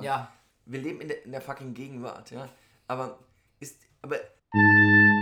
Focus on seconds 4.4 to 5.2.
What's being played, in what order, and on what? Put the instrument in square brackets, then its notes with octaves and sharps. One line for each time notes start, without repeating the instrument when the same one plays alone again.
[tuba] G#2 [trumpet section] A5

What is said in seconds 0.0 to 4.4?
Ja. Wir leben in der, in der fucking Gegenwart, ja. Aber aber